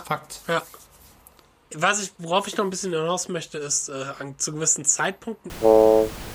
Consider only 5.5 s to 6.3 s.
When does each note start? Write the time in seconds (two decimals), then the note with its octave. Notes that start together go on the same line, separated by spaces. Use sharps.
5.63 A2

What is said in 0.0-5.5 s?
Fakt. Ja. Was ich, worauf ich noch ein bisschen hinaus möchte, ist, äh, an, zu gewissen Zeitpunkten